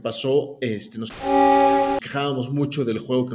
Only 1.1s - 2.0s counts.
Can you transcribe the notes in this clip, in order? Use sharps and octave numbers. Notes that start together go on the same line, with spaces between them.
C#4 G4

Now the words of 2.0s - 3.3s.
quejábamos mucho del juego que